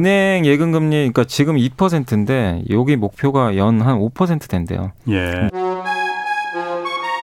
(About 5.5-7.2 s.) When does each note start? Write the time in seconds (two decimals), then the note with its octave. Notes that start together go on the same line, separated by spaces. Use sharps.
5.51 F#3
5.85 G#5
6.25 G#5
6.54 F3
6.85 C#6
7.03 A#5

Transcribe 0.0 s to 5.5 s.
은행 예금 금리 그러니까 지금 2%인데 여기 목표가 연 한 5% 된대요. 예.